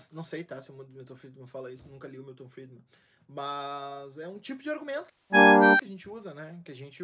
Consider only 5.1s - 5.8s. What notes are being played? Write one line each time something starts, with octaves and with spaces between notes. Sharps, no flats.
G3 A#3 D4 G#5
G5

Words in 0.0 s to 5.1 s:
não sei, tá? Se o Milton Friedman fala isso, nunca li o Milton Friedman. Mas é um tipo de argumento